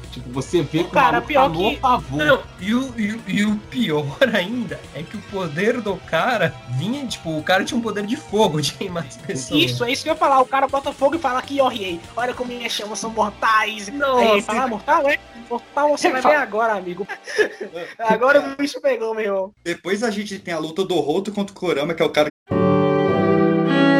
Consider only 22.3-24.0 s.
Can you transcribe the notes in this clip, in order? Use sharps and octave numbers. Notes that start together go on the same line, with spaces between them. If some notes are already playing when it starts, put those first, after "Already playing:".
D3 F#3 G4
E3 G3
C#4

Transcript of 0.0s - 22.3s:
Tipo, você vê que cara, pior tá que... pavor. Não, e o, e, o, e o pior ainda é que o poder do cara vinha, tipo, o cara tinha um poder de fogo de queimar as pessoas. Isso, é isso que eu ia falar. O cara bota fogo e fala aqui, ó, Riei, olha como minhas chamas são mortais. Não, Aí ele fala, ah, mortal, é? Mortal você vai ver agora, amigo. agora o bicho pegou, meu irmão. Depois a gente tem a luta do Roto contra o Kurama, que é o cara